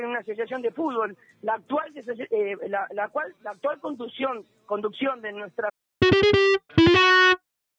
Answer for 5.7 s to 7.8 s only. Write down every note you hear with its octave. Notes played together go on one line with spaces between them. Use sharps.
F#4
G4
G#4
G4
E4
F4
F#4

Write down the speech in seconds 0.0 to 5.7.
de una asociación de fútbol. La actual, eh, la, cual, la actual conducción, conducción de nuestra